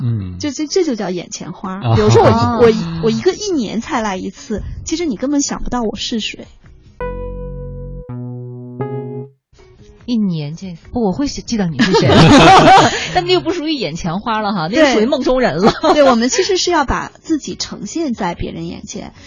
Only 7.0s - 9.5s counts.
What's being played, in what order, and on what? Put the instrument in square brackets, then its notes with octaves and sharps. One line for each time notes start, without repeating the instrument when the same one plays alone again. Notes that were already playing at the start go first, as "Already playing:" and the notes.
[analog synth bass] F#1 [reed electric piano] B4
[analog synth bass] B2
[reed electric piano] C3 G#4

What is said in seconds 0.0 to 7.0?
嗯就这这就叫眼前花。啊比如说我一我一我一个一年才来一次，其实你根本想不到我是谁。